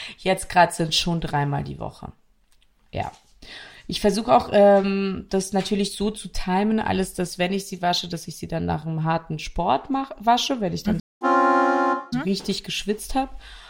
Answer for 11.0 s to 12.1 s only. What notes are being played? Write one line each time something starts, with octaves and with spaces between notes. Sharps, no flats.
C4 C#4 F4